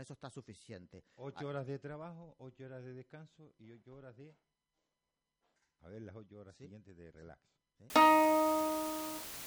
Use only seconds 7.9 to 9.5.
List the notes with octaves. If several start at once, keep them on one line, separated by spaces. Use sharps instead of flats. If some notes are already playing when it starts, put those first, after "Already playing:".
D#4